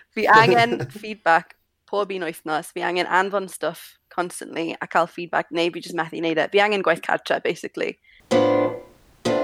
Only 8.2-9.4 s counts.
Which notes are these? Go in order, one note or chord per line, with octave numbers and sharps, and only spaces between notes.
A2 F3 B3 D4
A2 F3 B3 D4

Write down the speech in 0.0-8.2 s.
fi angen feedback pob un wythnos, fi angen anfon stuff constantly a cael feedback neu fi just methu wneud e. Fi angen gwaith cartre, basically.